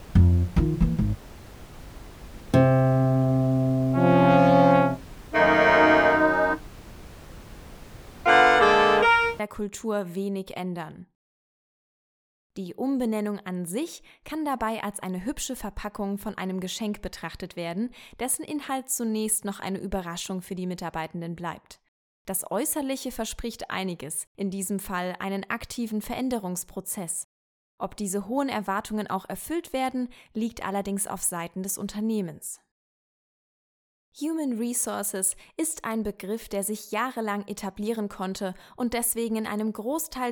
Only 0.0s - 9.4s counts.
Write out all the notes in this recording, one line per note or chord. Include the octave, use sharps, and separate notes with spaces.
F2
D#3 F4
E3 A#3
G#1
C3
F3 C#4
F#2 D#3 A3 A#3 D#4
D3 B3 F4 A#4 F#5
D3 G#3 A#3 G#4 A4
A#4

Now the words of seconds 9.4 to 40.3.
der Kultur wenig ändern. Die Umbenennung an sich kann dabei als eine hübsche Verpackung von einem Geschenk betrachtet werden, dessen Inhalt zunächst noch eine Überraschung für die Mitarbeitenden bleibt. Das Äußerliche verspricht einiges, in diesem Fall einen aktiven Veränderungsprozess. Ob diese hohen Erwartungen auch erfüllt werden, liegt allerdings auf Seiten des Unternehmens. Human Resources ist ein Begriff, der sich jahrelang etablieren konnte und deswegen in einem Großteil